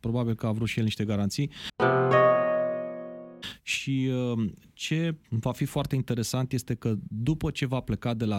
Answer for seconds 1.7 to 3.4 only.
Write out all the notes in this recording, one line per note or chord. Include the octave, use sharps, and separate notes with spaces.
C3 F3 B3
C#5 D#5